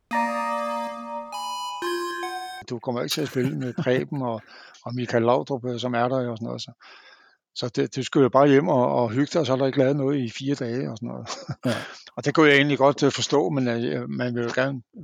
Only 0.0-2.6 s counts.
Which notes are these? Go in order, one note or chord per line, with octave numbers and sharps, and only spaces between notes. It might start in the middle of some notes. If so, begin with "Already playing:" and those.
A#3 D5 A#5 D#6
G#5 B5
F4 C6 G6 G#6
F#5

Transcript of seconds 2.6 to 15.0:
Du kommer ikke til at spille med Preben og, og Michael Laudrup, øh, som er der og sådan noget. Så, så det, det skulle jo bare hjem og, og hygge dig, og så er der ikke lavet noget i fire dage og sådan noget. Ja. og det kunne jeg egentlig godt forstå, men uh, man vil jo gerne